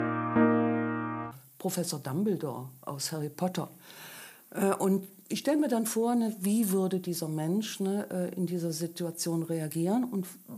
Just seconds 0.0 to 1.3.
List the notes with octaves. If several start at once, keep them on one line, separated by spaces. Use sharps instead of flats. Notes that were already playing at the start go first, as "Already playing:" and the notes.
Already playing: A#2 A#3 D#4
A#2 A#3 D#4